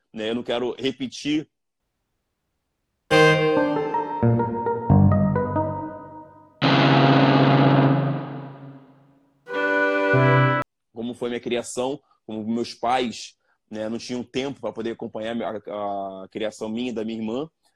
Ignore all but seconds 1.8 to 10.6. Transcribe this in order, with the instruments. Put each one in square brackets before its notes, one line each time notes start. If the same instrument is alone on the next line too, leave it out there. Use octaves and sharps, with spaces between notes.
[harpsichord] D#3 [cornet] C5
[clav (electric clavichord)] D4
A4
A#5
A#2
A#4
A#4
G1
D#5
B4
D#4
[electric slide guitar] C#3 E3 C4
[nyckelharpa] D4 G4 [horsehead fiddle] B4
[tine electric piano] C3 [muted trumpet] E4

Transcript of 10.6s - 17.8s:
como foi minha criação, como meus pais né, não tinham tempo para poder acompanhar a, a, criação minha e da minha irmã.